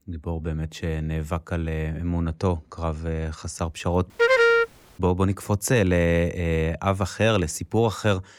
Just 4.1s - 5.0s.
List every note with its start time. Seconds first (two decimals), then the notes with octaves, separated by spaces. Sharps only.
4.20 A#4
4.29 C5
4.38 A#4